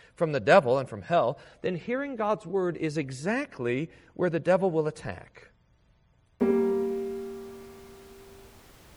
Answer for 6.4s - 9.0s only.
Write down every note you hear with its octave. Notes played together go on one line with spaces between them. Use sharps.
G3 A#3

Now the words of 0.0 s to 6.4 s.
from the devil and from hell, then hearing God's word is exactly where the devil will attack.